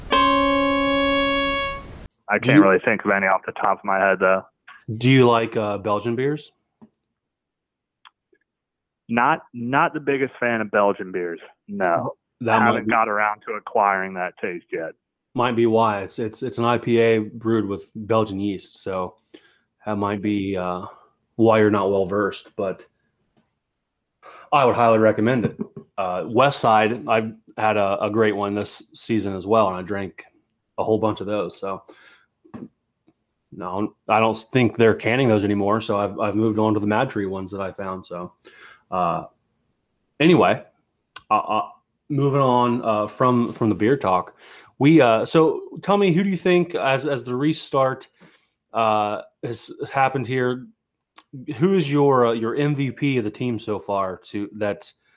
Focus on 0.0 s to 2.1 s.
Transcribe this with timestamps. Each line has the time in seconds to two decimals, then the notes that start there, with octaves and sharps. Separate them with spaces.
0.12 C#4 C5 C#5